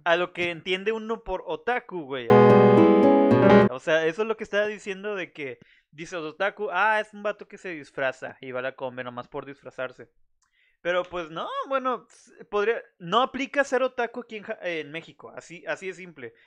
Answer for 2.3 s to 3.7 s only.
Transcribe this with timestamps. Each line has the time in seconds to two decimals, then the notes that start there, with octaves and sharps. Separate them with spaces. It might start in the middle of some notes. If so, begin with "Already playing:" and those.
Already playing: B2 G#3 B3
2.50 G3
2.77 E4
3.03 C#4
3.31 B2
3.42 G3
3.50 G#3